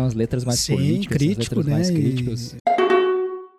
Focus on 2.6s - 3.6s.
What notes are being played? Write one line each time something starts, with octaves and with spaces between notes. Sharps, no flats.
F5
F#4
F#4